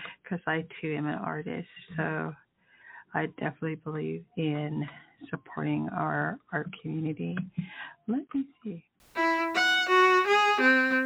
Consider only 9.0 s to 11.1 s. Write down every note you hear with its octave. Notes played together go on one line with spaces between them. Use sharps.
E4
F#5
F#4
G#4
C4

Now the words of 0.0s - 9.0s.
because I too am an artist. So I definitely believe in supporting our art community. Let me see.